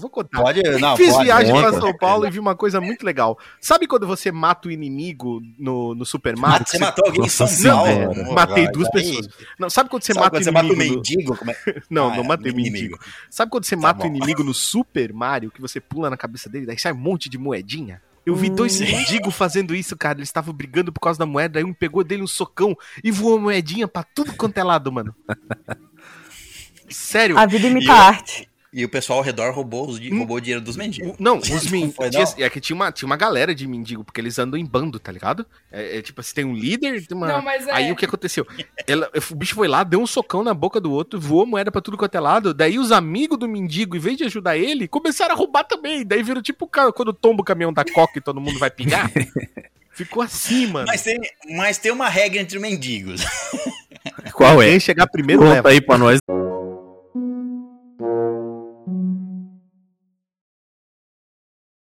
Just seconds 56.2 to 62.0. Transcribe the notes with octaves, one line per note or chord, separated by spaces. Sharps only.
F#2 C#5
A#4
B3
A#2 A#3
F#3